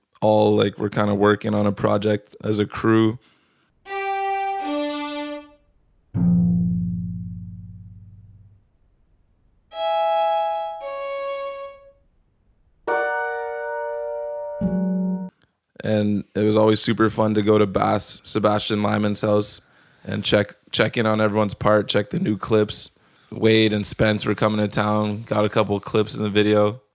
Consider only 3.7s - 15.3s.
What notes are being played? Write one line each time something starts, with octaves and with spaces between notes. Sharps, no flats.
G4
D4
G1 A#2 F3 C4
E5 G#5
C#5
A#4 D5 F#5
F#3 G#3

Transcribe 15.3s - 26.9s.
And it was always super fun to go to Bass, Sebastian Lyman's house and check check in on everyone's part, check the new clips. Wade and Spence were coming to town, got a couple clips in the video.